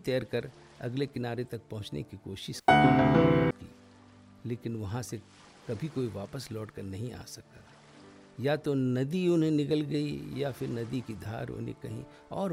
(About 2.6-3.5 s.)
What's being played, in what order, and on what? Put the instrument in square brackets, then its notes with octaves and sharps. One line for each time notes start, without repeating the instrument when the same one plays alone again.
[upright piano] D2 F#5
C3
D2
E3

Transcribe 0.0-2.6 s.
तैरकर अगले किनारे तक पहुँचने की कोशिश